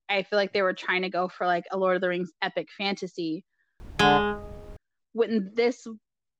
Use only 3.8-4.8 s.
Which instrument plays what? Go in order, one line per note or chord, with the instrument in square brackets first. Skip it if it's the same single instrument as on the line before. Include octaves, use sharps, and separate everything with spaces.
[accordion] D3 [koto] G#3